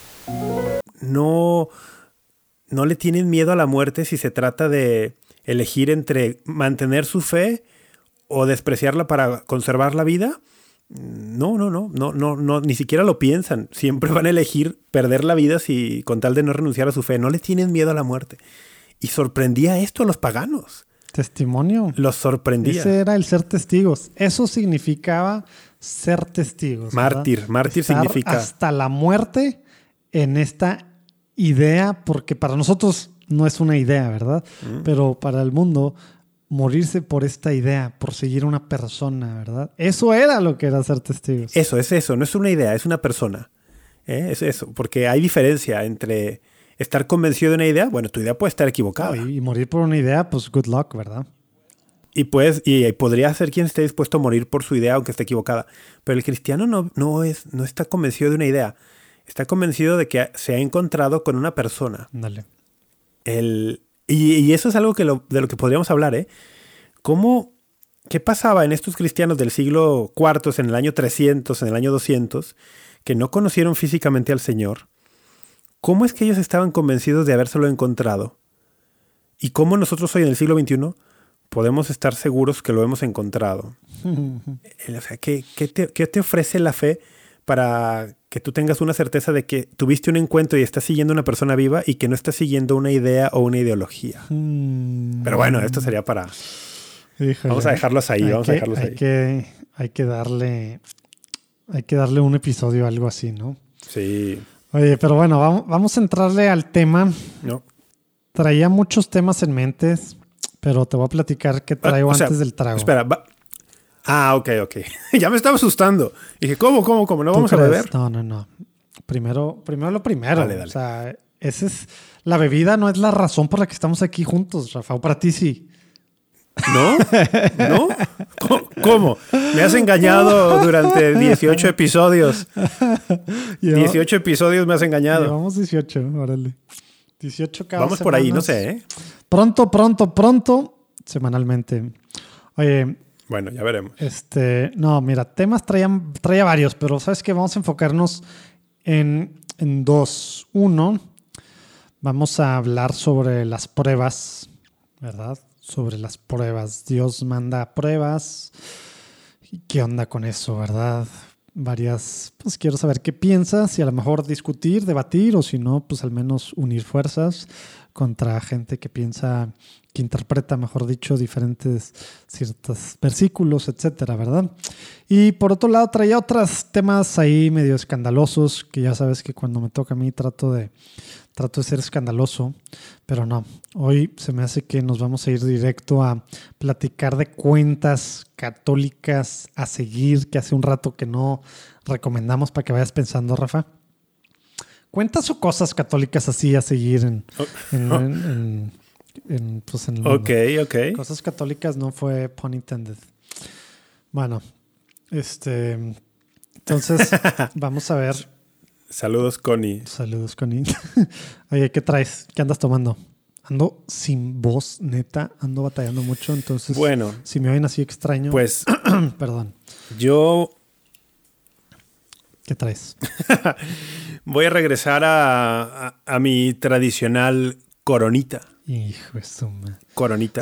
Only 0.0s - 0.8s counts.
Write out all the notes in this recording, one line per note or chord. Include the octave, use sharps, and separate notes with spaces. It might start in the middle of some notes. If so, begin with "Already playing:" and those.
B2 F#3 F5
G#4
A#4
B4
C#5